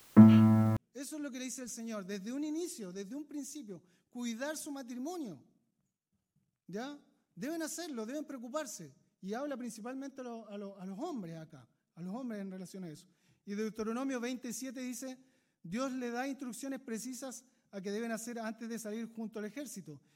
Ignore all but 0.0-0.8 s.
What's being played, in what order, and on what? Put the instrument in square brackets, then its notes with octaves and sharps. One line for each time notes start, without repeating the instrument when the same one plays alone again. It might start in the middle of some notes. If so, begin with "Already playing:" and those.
[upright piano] A2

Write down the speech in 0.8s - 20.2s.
Eso es lo que le dice el Señor, desde un inicio, desde un principio, cuidar su matrimonio. ¿Ya? Deben hacerlo, deben preocuparse. Y habla principalmente a, los hombres acá, a los hombres en relación a eso. Y Deuteronomio 27 dice, Dios le da instrucciones precisas a que deben hacer antes de salir junto al ejército.